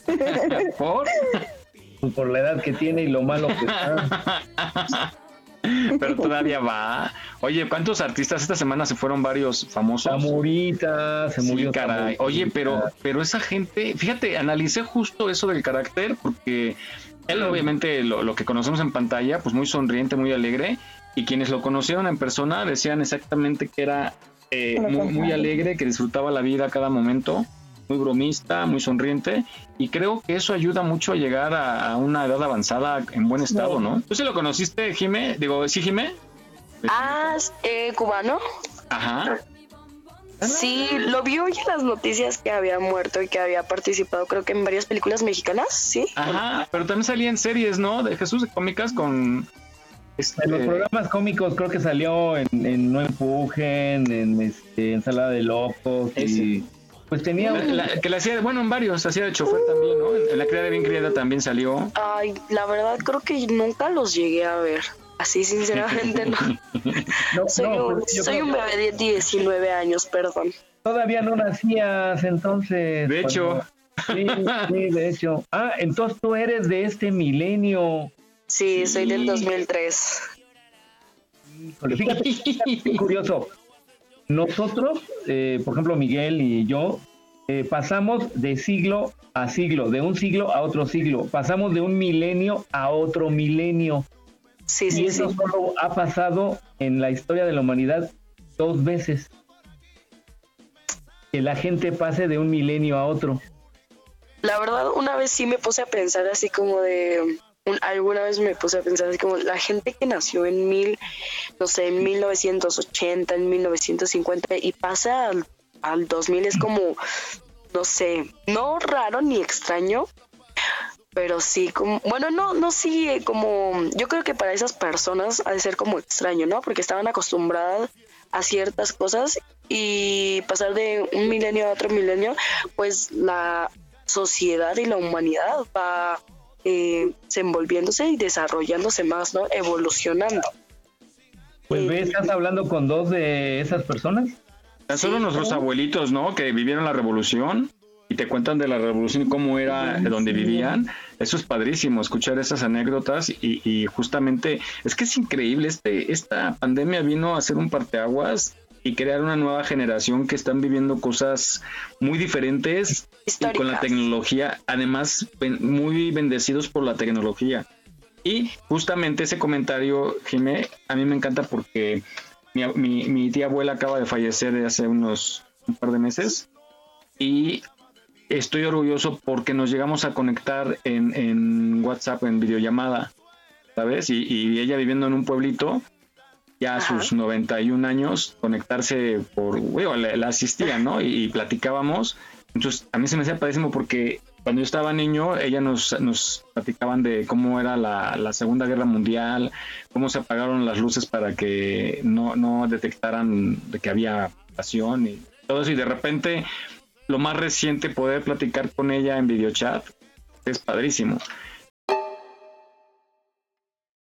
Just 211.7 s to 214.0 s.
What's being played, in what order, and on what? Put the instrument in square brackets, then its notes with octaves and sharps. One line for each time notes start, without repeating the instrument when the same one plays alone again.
[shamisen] G4 D#5 A5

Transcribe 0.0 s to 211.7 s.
¿Por? Pues por la edad que tiene y lo malo que está. Pero todavía va. Oye, ¿cuántos artistas esta semana se fueron varios famosos? Zamorita, se Sí, murió. caray. Zamorita. Oye, pero, pero esa gente, fíjate, analicé justo eso del carácter, porque él obviamente lo, lo que conocemos en pantalla, pues muy sonriente, muy alegre, y quienes lo conocieron en persona decían exactamente que era eh, muy, muy alegre, que disfrutaba la vida a cada momento, muy bromista, muy sonriente, y creo que eso ayuda mucho a llegar a, a una edad avanzada en buen estado, ¿no? ¿Tú sí lo conociste, Jime? Digo, ¿sí, Jime? Ah, eh, cubano. Ajá. Sí, lo vi hoy en las noticias que había muerto y que había participado, creo que en varias películas mexicanas, ¿sí? Ajá, pero también salía en series, ¿no? De Jesús de cómicas con... este, En los programas cómicos creo que salió en, en No Empujen, en este, Ensalada de Locos y pues tenía la- un- la- que la hacía, bueno, en varios, hacía de chofer también, ¿no? En, en la criada bien criada también salió. Ay, la verdad creo que nunca los llegué a ver. Así sinceramente no. No, Soy, no, un, pues soy un bebé de 19 años, perdón. todavía no nacías entonces. De hecho. cuando- Sí, sí, de hecho. Ah, entonces tú eres de este milenio. Sí, soy del 2003. Híjole, Fíjate, qué curioso. Nosotros, eh, por ejemplo, Miguel y yo, eh, pasamos de siglo a siglo, de un siglo a otro siglo. Pasamos de un milenio a otro milenio. Sí, y sí, eso sí. solo ha pasado en la historia de la humanidad dos veces. Que la gente pase de un milenio a otro. La verdad, una vez sí me puse a pensar así como de... un- alguna vez me puse a pensar así como la gente que nació en mil, no sé, en 1980, en 1950 y pasa al, al 2000 es como, no sé, no raro ni extraño, pero sí como, bueno, no, no sí, eh, como, yo creo que para esas personas ha de ser como extraño, ¿no? Porque estaban acostumbradas a ciertas cosas y pasar de un milenio a otro milenio, pues la sociedad y la humanidad va eh, desenvolviéndose y desarrollándose más, ¿no? Evolucionando. Pues ves, estás hablando con dos de esas personas. Tan solo nuestros abuelitos, ¿no? Que vivieron la revolución y te cuentan de la revolución y cómo era de donde vivían. Eso es padrísimo, escuchar esas anécdotas y, y justamente es que es increíble. Este, esta pandemia vino a ser un parteaguas y crear una nueva generación que están viviendo cosas muy diferentes y con la tecnología, además muy bendecidos por la tecnología. Y justamente ese comentario, Jimé, a mí me encanta porque mi, mi- mi tía abuela acaba de fallecer de hace unos un par de meses y estoy orgulloso porque nos llegamos a conectar en, en WhatsApp, en videollamada, ¿sabes? Y, y ella viviendo en un pueblito, ya a sus 91 años, conectarse por, bueno, la, la asistía, ¿no? Y, y platicábamos Entonces, a mí se me hacía padrísimo porque cuando yo estaba niño, ella nos, nos platicaban de cómo era la, la Segunda Guerra Mundial, cómo se apagaron las luces para que no, no detectaran de que había pasión y todo eso. Y de repente, lo más reciente, poder platicar con ella en videochat, es padrísimo.